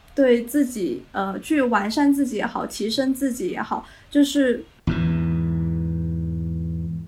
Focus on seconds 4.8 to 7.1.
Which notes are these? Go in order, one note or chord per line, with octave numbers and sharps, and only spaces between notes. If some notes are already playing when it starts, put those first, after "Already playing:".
E2 G#2 E3